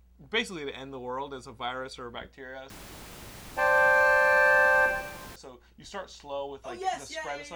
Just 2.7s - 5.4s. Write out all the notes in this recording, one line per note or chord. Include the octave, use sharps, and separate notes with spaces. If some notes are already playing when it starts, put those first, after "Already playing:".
C5 D5 G5 A5